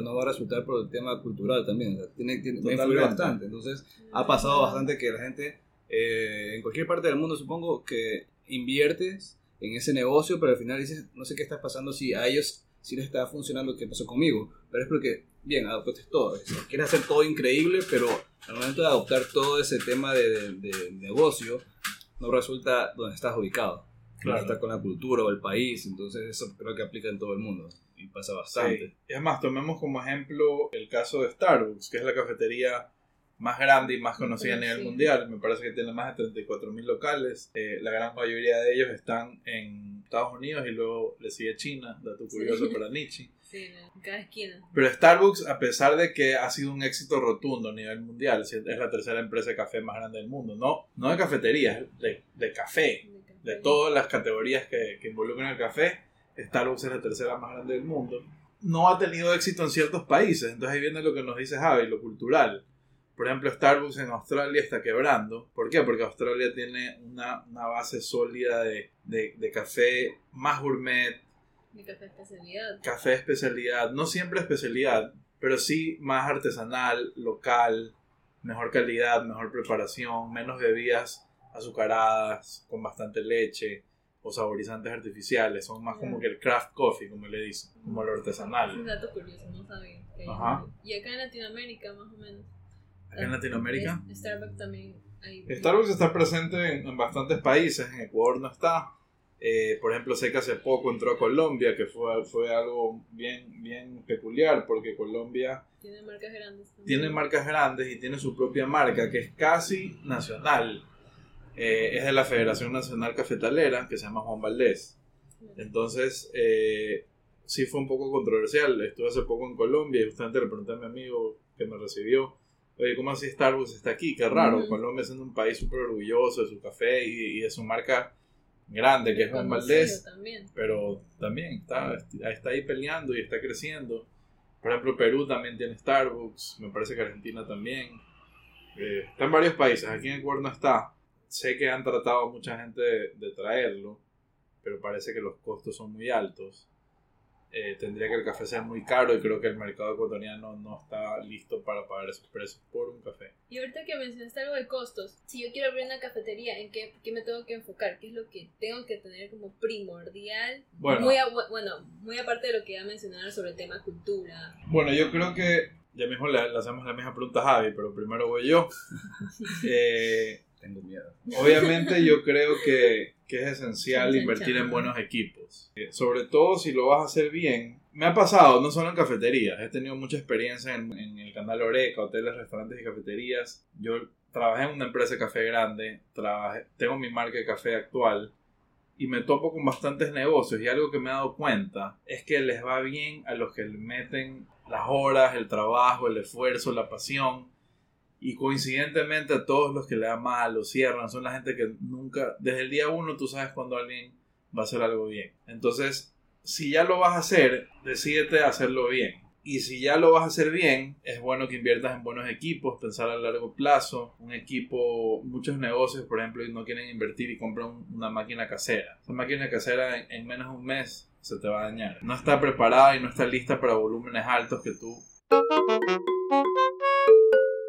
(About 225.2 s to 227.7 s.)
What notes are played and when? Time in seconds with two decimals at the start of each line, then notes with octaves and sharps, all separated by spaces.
225.32 C#4 A#4
225.51 D#4
225.57 F#4
225.69 A3
225.82 F4
225.88 F#3
226.07 F#4
226.32 C#4
226.45 F#4
226.57 C5
226.83 C#5
227.07 A4
227.33 C5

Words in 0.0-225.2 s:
no va a resultar por el tema cultural también. O sea, tiene, tiene, Totalmente. bastante. Entonces, ha pasado bastante que la gente, eh, en cualquier parte del mundo, supongo, que inviertes en ese negocio, pero al final dices, no sé qué está pasando si a ellos sí les está funcionando, qué pasó conmigo. Pero es porque, bien, adoptaste todo. o sea, quieres hacer todo increíble, pero al momento de adoptar todo ese tema de, de- de negocio, no resulta donde estás ubicado. Claro. Está con la cultura o el país, entonces eso creo que aplica en todo el mundo y pasa bastante. Sí. Es más, tomemos como ejemplo el caso de Starbucks, que es la cafetería más grande y más conocida a nivel Sí. mundial. Me parece que tiene más de 34 mil locales. Eh, la gran mayoría de ellos están en Estados Unidos y luego le sigue China, dato curioso para Nietzsche. Sí, en cada esquina. Pero Starbucks, a pesar de que ha sido un éxito rotundo a nivel mundial, es la tercera empresa de café más grande del mundo, no, no de cafeterías, de, de café, de todas las categorías que, que involucran el café, Starbucks es la tercera más grande del mundo. No ha tenido éxito en ciertos países, entonces ahí viene lo que nos dice Javi, lo cultural. Por ejemplo, Starbucks en Australia está quebrando. ¿Por qué? Porque Australia tiene una, una base sólida de, de- de café más gourmet, De café especialidad. café especialidad, no siempre especialidad, pero sí más artesanal, local, mejor calidad, mejor preparación, menos bebidas azucaradas, con bastante leche o saborizantes artificiales, son más como que el craft coffee, como le dicen, como el Es un artesanal. dato curioso, no sabía. que- Ajá. Y acá en Latinoamérica, más o menos. Acá en Latinoamérica. Es- Starbucks también. Hay Starbucks está presente en, en bastantes países, en Ecuador no está. Eh, por ejemplo, sé que hace poco entró a Colombia, que fue, fue algo bien, bien peculiar, porque Colombia Tiene marcas grandes. también. tiene marcas grandes y tiene su propia marca que es casi nacional. Eh, es de la Federación Nacional Cafetalera que se llama Juan Valdés. Entonces, eh, sí fue un poco controversial. Estuve hace poco en Colombia y justamente le pregunté a mi amigo que me recibió, oye, ¿cómo así Starbucks está aquí? Qué raro, Ujú. Colombia siendo un país súper orgulloso de su café y, y de su marca grande que es Juan Valdés También. pero también está, está ahí peleando y está creciendo. Por ejemplo, Perú también tiene Starbucks, me parece que Argentina también. Eh, está en varios países, aquí en Ecuador no está. Sé que han tratado a mucha gente de, de traerlo, pero parece que los costos son muy altos. Eh, tendría que el café ser muy caro y creo que el mercado ecuatoriano no está listo para pagar esos precios por un café. Y ahorita que mencionaste algo de costos, si yo quiero abrir una cafetería, ¿en qué, qué me tengo que enfocar? ¿Qué es lo que tengo que tener como primordial? Bueno. Muy, a- bueno, muy aparte de lo que ya mencionaron sobre el tema cultura. Bueno, yo creo que ya mismo le, le hacemos la misma pregunta a Javi, pero primero voy yo. Eh, Tengo miedo. Obviamente yo creo que, que es esencial invertir en buenos equipos. Eh, Sobre todo si lo vas a hacer bien. Me ha pasado, no solo en cafeterías, he tenido mucha experiencia en, en el canal Oreca, hoteles, restaurantes y cafeterías. Yo trabajé en una empresa de café grande, trabajé, tengo mi marca de café actual y me topo con bastantes negocios y algo que me he dado cuenta es que les va bien a los que le meten las horas, el trabajo, el esfuerzo, la pasión y coincidentemente todos los que le dan mal o cierran son la gente que nunca, desde el día uno tú sabes cuando alguien va a hacer algo bien. Entonces, si ya lo vas a hacer, decídete a hacerlo bien. Y si ya lo vas a hacer bien, es bueno que inviertas en buenos equipos, pensar a largo plazo. Un equipo, muchos negocios, por ejemplo, no quieren invertir y compran una máquina casera. Esa máquina casera en, en menos de un mes se te va a dañar. No está preparada y no está lista para volúmenes altos que tú